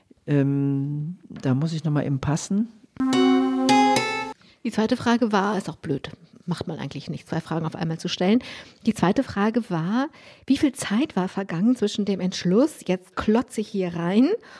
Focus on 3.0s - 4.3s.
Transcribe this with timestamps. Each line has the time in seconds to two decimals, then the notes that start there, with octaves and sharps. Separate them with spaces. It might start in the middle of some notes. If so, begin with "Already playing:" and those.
Already playing: C4
3.13 F#4
3.69 G#4
3.96 A4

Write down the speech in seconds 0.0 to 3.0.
ähm, da muss ich nochmal eben passen.